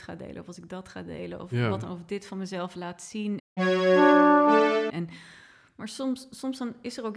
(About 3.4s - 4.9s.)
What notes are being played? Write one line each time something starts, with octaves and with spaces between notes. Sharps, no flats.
F#3 C#5 G#6
D4
A3 A4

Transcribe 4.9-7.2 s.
En, maar soms, soms dan is er ook